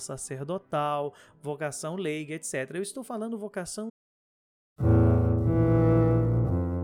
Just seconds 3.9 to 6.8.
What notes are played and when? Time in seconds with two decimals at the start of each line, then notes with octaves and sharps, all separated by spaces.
4.80 E2 A2
5.41 A#1 E3
6.48 F2